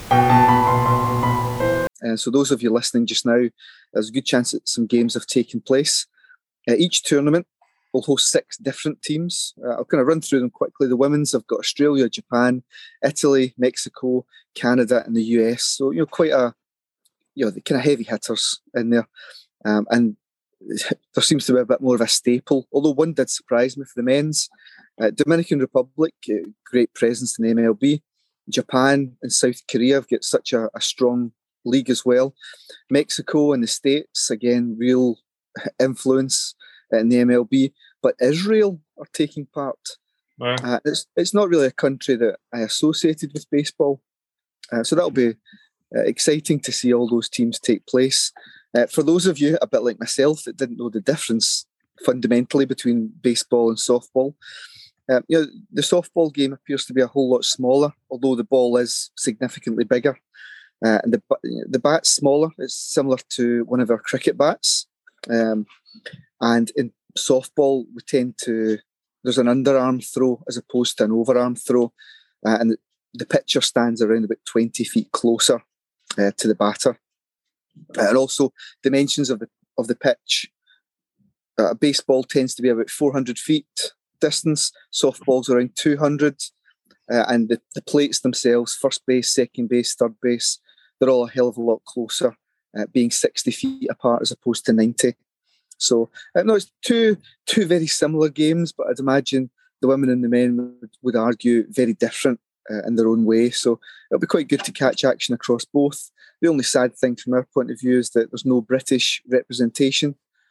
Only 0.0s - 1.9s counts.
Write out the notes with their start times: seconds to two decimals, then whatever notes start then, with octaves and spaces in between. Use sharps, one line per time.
0.11 B2 G5
0.30 B2 A5
0.48 B2 B5
0.67 B2 C6
0.86 B2 C6
1.04 B2
1.23 B2 B5
1.41 B2
1.60 E3 C5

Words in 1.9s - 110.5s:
And so, those of you listening just now, there's a good chance that some games have taken place. Uh, each tournament will host six different teams. Uh, I'll kind of run through them quickly. The women's have got Australia, Japan, Italy, Mexico, Canada, and the US. So, you know, quite a you know the kind of heavy hitters in there, um, and there seems to be a bit more of a staple. Although one did surprise me for the men's, Uh, Dominican Republic, uh, great presence in the MLB. Japan and South Korea have got such a, a strong league as well. Mexico and the States, again, real influence in the MLB. But Israel are taking part. Wow. Uh, it's it's not really a country that I associated with baseball, uh, so that'll be uh, exciting to see all those teams take place. Uh, for those of you a bit like myself that didn't know the difference fundamentally between baseball and softball, uh, you know the softball game appears to be a whole lot smaller, although the ball is significantly bigger, uh, and the the bat's smaller. It's similar to one of our cricket bats, um, and in softball we tend to there's an underarm throw as opposed to an overarm throw, uh, and the pitcher stands around about 20 feet closer uh, to the batter. Uh, and also dimensions of the of the pitch. Uh, baseball tends to be about 400 feet distance. Softball's around 200, uh, and the, the plates themselves, first base, second base, third base, they're all a hell of a lot closer, uh, being 60 feet apart as opposed to 90. So uh, no, it's two two very similar games, but I'd imagine the women and the men would, would argue very different uh, in their own way. So it'll be quite good to catch action across both. The only sad thing from our point of view is that there's no British representation.